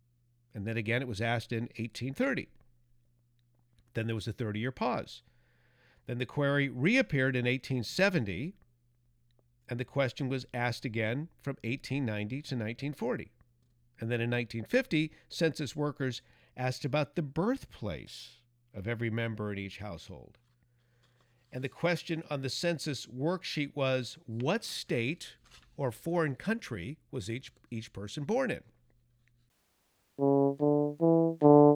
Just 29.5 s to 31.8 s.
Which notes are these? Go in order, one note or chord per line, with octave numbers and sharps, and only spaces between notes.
C#3
D3
E3
D3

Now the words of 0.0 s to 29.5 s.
And then again, it was asked in 1830. Then there was a 30 year pause. Then the query reappeared in 1870 and the question was asked again from 1890 to 1940. And then in 1950, census workers asked about the birthplace of every member in each household. And the question on the census worksheet was what state or foreign country was each, each person born in?